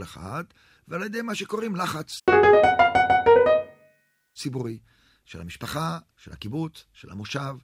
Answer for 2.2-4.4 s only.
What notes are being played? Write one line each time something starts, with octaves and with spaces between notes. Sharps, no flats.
F#4
G#4
G#4
D#5
F#5
F5
F#5
F#5
A#4
B4
D#5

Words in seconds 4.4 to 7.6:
ציבורי. של המשפחה, של הקיבוץ, של המושב,